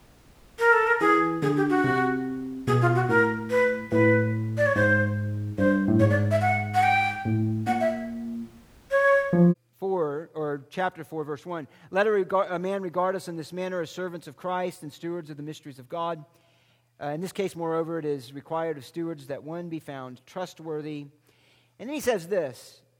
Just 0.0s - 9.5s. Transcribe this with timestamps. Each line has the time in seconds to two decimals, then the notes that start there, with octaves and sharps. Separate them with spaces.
0.59 A#4
0.72 A4
0.87 A#4
1.00 E3 G#4
1.42 D3 G#4
1.57 G4
1.70 F#4
1.84 C3
2.67 B2 G#4
2.82 F4
2.95 F#4
3.09 A2 A#4
3.50 B4
3.92 A2 B4
4.58 D5
4.66 C#5
4.76 G#2 C5
5.58 G2 C5
5.88 A2
6.00 G#2 C#5
6.10 D5
6.31 E5
6.41 F#5
6.74 F#5
6.83 G5
7.25 A2
7.67 A#2 F#5
7.81 E5
8.91 C#5
9.33 F3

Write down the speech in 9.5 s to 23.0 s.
4, or chapter 4, verse 1 Let a, regard, a man regard us in this manner as servants of Christ and stewards of the mysteries of God. Uh, in this case, moreover, it is required of stewards that one be found trustworthy. And then he says this